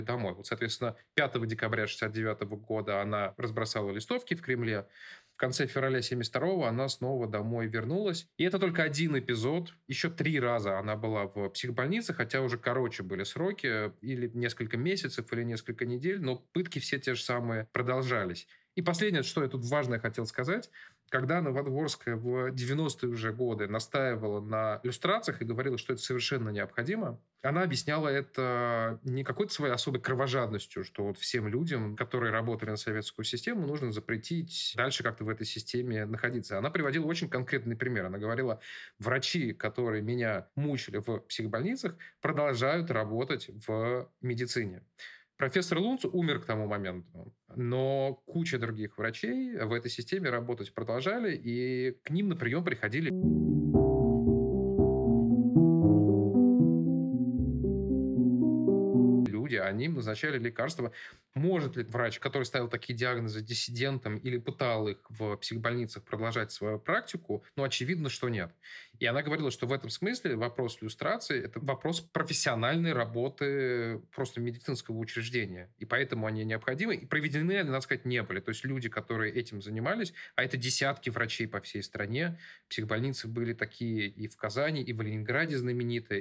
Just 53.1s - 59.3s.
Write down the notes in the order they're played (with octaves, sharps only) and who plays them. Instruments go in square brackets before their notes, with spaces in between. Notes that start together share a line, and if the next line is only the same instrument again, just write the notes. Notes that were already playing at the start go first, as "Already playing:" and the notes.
Already playing: [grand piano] F#3
D#2
D3
C2
A#2
C2
G3
C2
A#2
B3
E3
G#2
G3
B3
E3
C4
B2
C#2
G3
C4
B2
D#4
G3
B2